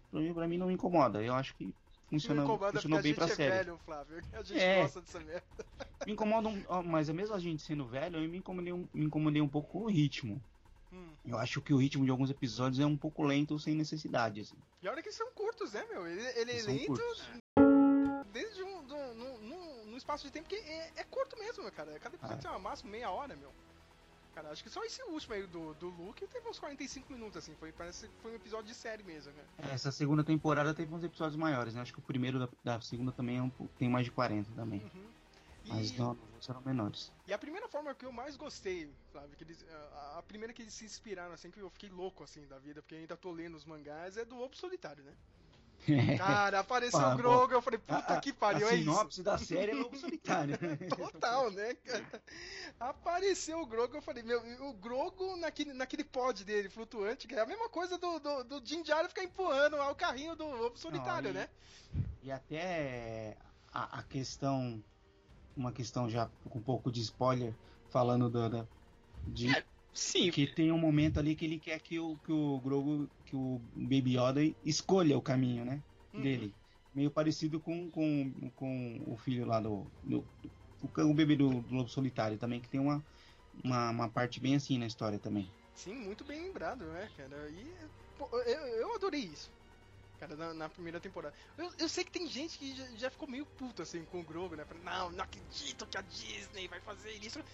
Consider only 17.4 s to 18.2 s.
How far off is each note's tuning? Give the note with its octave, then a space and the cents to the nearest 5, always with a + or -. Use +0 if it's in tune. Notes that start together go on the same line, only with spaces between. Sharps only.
C#4 +0 A4 +0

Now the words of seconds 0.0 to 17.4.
Pra mim, pra mim não me incomoda. Eu acho que funciona, funcionou bem pra é série. Velho, Flávio. A gente é, gosta dessa merda. Me incomoda, um, mas mesmo a gente sendo velho, eu me incomodei um, me incomodei um pouco com o ritmo. Hum. Eu acho que o ritmo de alguns episódios é um pouco lento sem necessidade. Assim. E olha que são curtos, né, meu? Ele, ele é lento curtos.